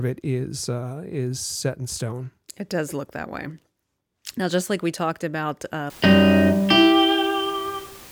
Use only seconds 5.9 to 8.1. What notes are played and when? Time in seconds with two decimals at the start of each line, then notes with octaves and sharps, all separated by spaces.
6.04 F#2 G3 D#4
6.70 E4 G4